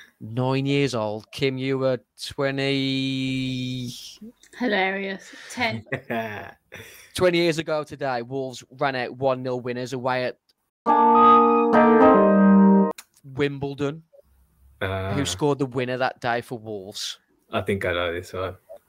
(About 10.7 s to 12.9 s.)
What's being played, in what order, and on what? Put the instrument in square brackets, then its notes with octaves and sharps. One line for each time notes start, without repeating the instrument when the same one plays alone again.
[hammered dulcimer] A#3 D4 G#5
[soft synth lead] D#6
[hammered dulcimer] D3 D#4 D6 [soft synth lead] A#3
[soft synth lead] C4 [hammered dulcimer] D#4 C5
[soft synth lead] G3